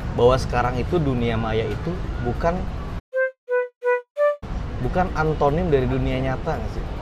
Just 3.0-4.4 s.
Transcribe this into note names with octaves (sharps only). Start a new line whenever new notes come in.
C5
B4
B4
D5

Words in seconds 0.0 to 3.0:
bahwa sekarang itu dunia maya itu bukan